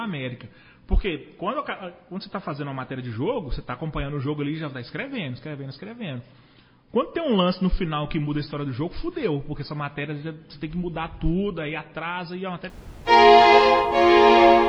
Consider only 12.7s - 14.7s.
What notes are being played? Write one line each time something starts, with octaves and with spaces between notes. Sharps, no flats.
A#3 F4 G#4 A#4
C5
A#3 F4 G#4 C#5
C#5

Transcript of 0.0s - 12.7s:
América. Porque quando, quando você está fazendo uma matéria de jogo, você está acompanhando o jogo ali e já está escrevendo, escrevendo, escrevendo. Quando tem um lance no final que muda a história do jogo, fudeu, porque essa matéria já- você tem que mudar tudo, aí atrasa e a matéria